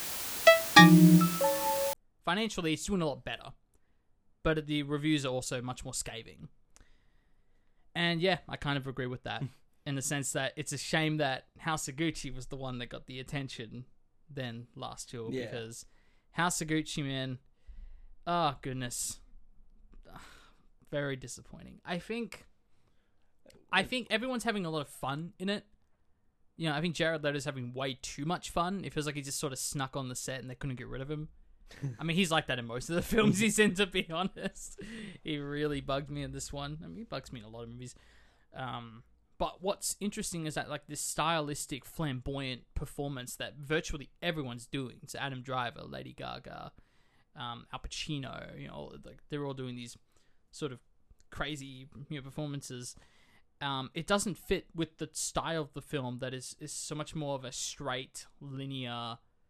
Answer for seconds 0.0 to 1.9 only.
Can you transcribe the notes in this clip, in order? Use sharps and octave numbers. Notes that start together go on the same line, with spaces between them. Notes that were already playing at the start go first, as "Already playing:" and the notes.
E5
E3 F3 D#4 G#5 D6 A#6
E6
C#5 A5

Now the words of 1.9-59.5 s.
financially, it's doing a lot better, but the reviews are also much more scathing. And yeah, I kind of agree with that in the sense that it's a shame that House was the one that got the attention than Last Duel Yeah. because House of Gucci, man, oh goodness, very disappointing. I think, I think everyone's having a lot of fun in it. You know, I think Jared Leto's having way too much fun. It feels like he just sort of snuck on the set and they couldn't get rid of him. I mean, he's like that in most of the films he's in, to be honest. He really bugged me in this one. I mean, he bugs me in a lot of movies. Um, but what's interesting is that like this stylistic, flamboyant performance that virtually everyone's doing. So Adam Driver, Lady Gaga, um, Al Pacino, you know, like they're all doing these sort of crazy you know, performances. Um, it doesn't fit with the style of the film that is is so much more of a straight, linear,